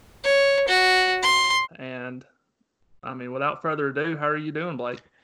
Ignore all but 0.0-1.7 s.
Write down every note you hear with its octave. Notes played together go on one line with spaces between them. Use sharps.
C#5
F#4
C6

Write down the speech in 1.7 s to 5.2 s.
And I mean, without further ado, how are you doing, Blake?